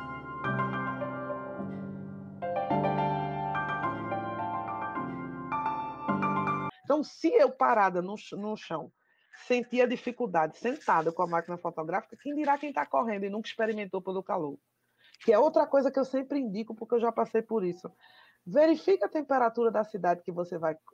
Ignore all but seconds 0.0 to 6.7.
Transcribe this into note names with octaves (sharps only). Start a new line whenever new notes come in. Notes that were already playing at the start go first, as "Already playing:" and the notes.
Already playing: D2 C3 C6 F6
C2 C3 G3 D6 G6
C6 F6
D6 G6
C6 F6
D5
D5
A1 G2 D3
C5 F5
D5 G5
D2 D3 G3 F5 A5
D5 G5
F5 A5
D6 G6
D6 G6
A1 A2 F3 C6 F6
D5 G5
F5 A5
G5 C6
A5 D6
D6 G6
D2 C3 F3 C6 F6
A5 D6
A5 D6
G1 G2 D3 G3 C6 F6
A5 D6
C6
D6